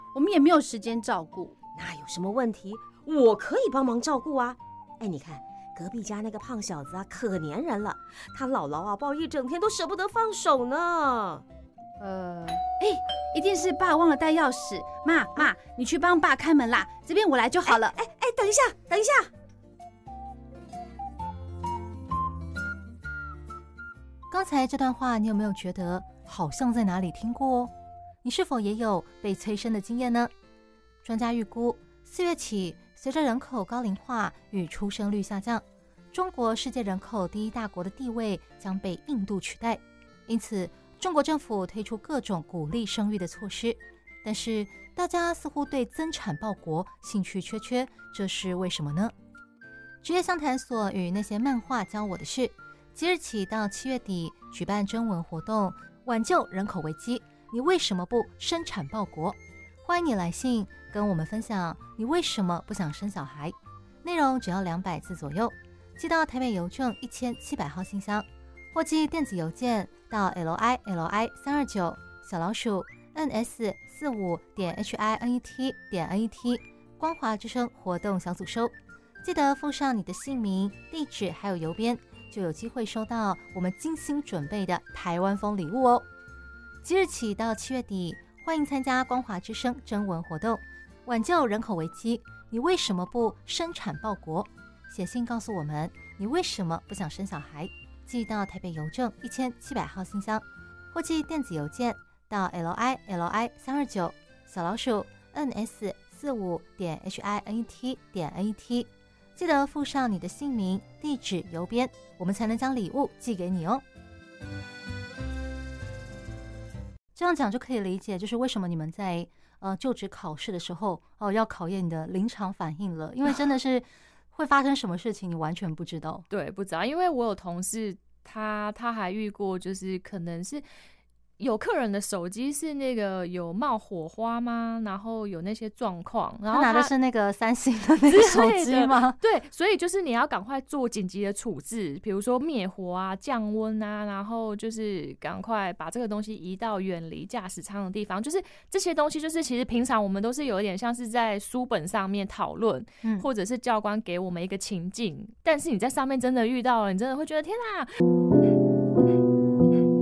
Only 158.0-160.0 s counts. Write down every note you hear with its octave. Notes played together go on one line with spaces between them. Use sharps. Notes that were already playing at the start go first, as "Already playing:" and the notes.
Already playing: F3 B3 F4
C3 G#3 D4 F4
B2 B3 F4
F3 B3 F4